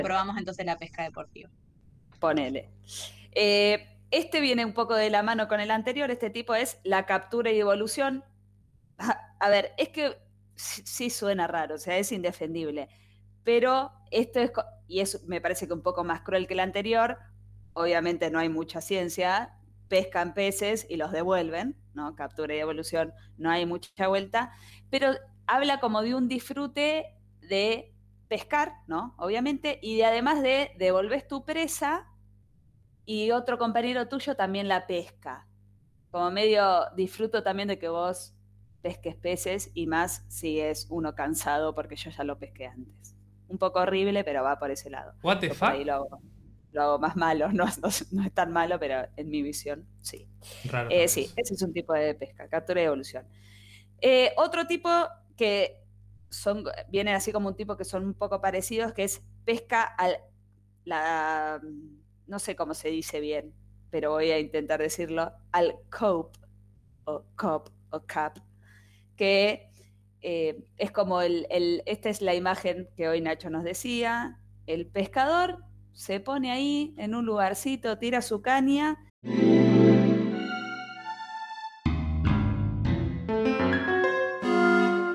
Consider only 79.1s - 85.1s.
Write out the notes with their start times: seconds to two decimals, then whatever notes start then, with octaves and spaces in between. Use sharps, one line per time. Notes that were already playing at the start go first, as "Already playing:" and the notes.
79.22 B2 G3 A3 C4 E4 B6
80.27 F#5 F6
80.94 A5
81.85 D#2
82.24 G#1 C#2 G2
82.85 B1 F2 E3
83.29 A3
83.45 C4
83.59 F#2
83.73 G#6
83.88 F#4
84.04 C5
84.42 G3 B3 F4 G#4